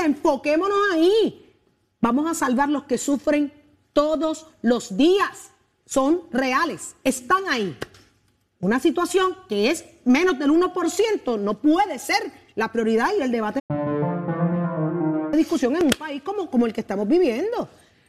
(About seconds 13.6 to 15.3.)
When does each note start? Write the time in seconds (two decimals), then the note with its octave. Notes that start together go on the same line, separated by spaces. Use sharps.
13.70 D3
13.87 D3
14.02 F3
14.28 E3
14.40 F3
14.52 F3
14.64 E3
14.76 D#3
14.89 F3
15.00 D#3
15.13 D#3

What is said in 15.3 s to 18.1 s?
de discusión en un país como, como el que estamos viviendo.